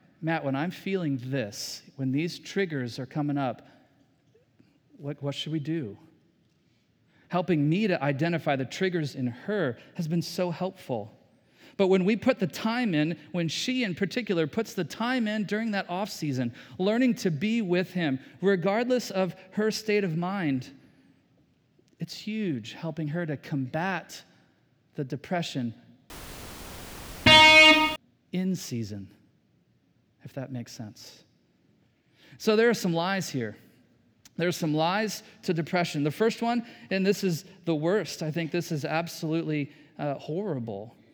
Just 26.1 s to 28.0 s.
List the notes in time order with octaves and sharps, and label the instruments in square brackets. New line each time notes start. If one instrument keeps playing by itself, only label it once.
[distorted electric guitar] D#4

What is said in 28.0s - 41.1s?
in season, if that makes sense. So there are some lies here. There are some lies to depression. The first one, and this is the worst, I think this is absolutely uh, horrible,